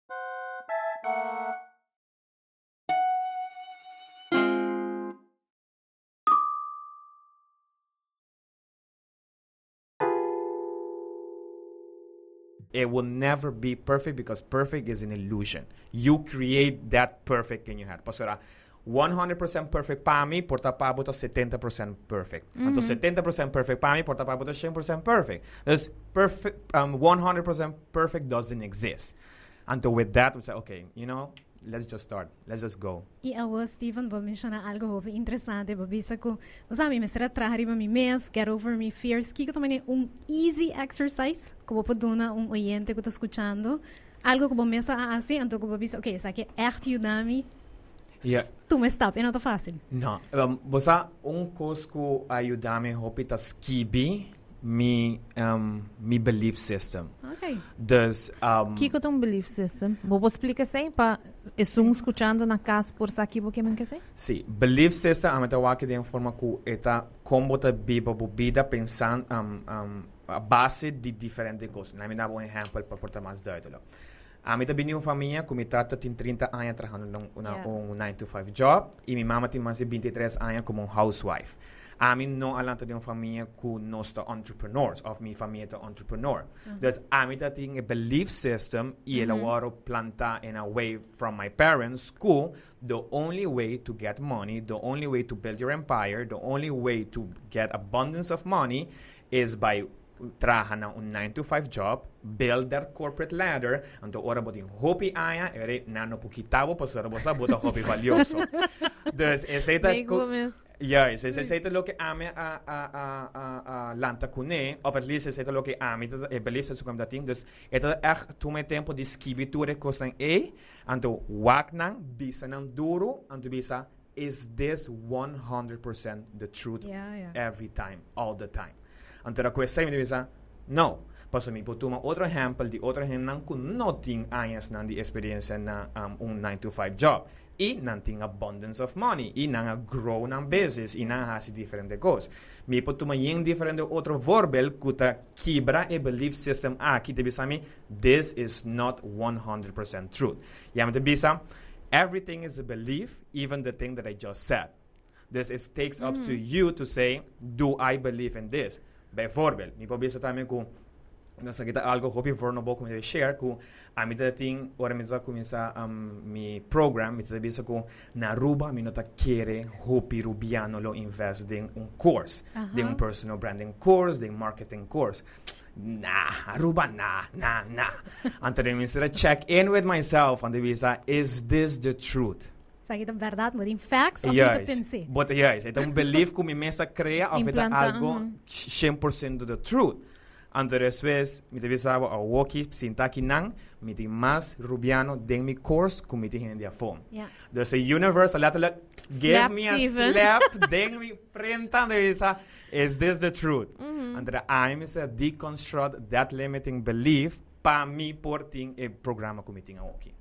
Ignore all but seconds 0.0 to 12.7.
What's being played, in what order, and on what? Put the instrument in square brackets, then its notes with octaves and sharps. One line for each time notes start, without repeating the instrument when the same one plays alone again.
[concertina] C5 F#5
[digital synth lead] E5 [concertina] G#5 A5
[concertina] A3 A#3 E5 [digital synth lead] F#5
[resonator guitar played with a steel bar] F#5
G#3 C4 F4
[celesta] D6 D#6
[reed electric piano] F4 G4 G#4 B4 A5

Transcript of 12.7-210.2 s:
It will never be perfect because perfect is an illusion. You create that perfect in your head. Pasora, 100% perfect para mí, porta paabo to 70% perfect. Anto 70% perfect para mí, porta paabo to 100% perfect. Because perfect, um, 100% perfect doesn't exist. Anto with that, we say, okay, you know, let's just start. Let's just go. E a Steven vou mencionar algo houve interessante, babisa ko. Sabe, me será trazer mi mes, get over my fears. Kiko também um easy exercise, que vou poduna um oyente que tá escutando. Algo que vou pensar assim, então que vou pensar, ok, isso aqui é echt ajudar-me. Yeah. Tu me stop, é não tá fácil. No, um, bosa un cosco ayudame hopita skibi mi um, mi belief system. Ok. Dus um, Kiko tem um belief system. Vou explicar assim para esum escutando na casa por aqui porque me quer sì, belief system ameta wake de forma ku eta combo ta biba bubida pensando um, um, a base di differenti cose. Na mi davo un esempio per portare mais duidelijk. A mi bini una famiglia come tratta in 30 anni trabajando in una, Yeah. un 9 to 5 job e mi mamma tin más de 23 anni come un housewife. A mi no alanta di una famiglia ku nostra entrepreneurs, of mi famiglia to entrepreneur. Mm-hmm. Dus a mi tin a belief system e la mm-hmm. waro planta in a way from my parents school, the only way to get money, the only way to build your empire, the only way to get abundance of money is by traha na un 9 to 5 job, build their corporate ladder, anto ora botin hopi aya, ere nano pukitabo, pues ora bosa bota hopi valioso. dus, ese ita... Big women. Juist, ese ese ita lo que ame a, a, a, a, a lanta kune, of at least ese ita lo que ame, ita e belief sa sukam dating, dus echt tu me tempo di skibiture kosang e, anto wak nang, bisa nang duro, anto bisa, is this 100% the truth Yeah, yeah. every time, all the time? Antara questa mi divisa, no. Paso mi potuma otro ejemplo di otro gente nan kun nothing años nan di experiencia na um, un 9 to 5 job. I nan ting abundance of money. I nan a grow nan business. I nan hasi differente cose. Mi potuma yin differente otro vorbel kuta kibra e belief system a. Ki te bisa mi, this is not 100% truth. Yam te bisa, everything is a belief, even the thing that I just said. This it takes up to you to say, do I believe in this? Bijvoorbeeld, mi pobisa también ku nasa kita algo hopi vulnerable ku mi share ku a mi ting ora mi ta comienza um, mi program mi ta bisa ku na ruba mi nota quiere hopi rubiano lo invest in un course de un personal branding course de un marketing course Nah, Aruba, nah, nah, nah. De instead check in with myself on the visa, is this the truth? Sa kita verdad mo din facts of kita pensé. But yes, ito un belief ko mi mesa crea of Implanta, algo mhm. 100% the truth. Ando después, mi te bisaba a woki sintaki nang, mi ti mas rubiano den mi course ku mi ti hindi a phone. Yeah. The universe, het give Slap me a Steven. slap, den mi frente aan de visa, is this the truth? Mm-hmm. And the aim is a deconstruct that limiting belief pa mi porting e programa ku mi tinga woki.